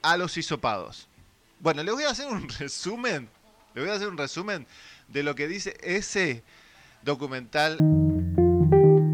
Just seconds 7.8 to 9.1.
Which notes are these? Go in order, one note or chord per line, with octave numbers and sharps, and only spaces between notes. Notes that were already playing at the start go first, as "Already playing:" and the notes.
Already playing: D#3 D#4
F2
F2
F2 F4
D#3
G4
D#3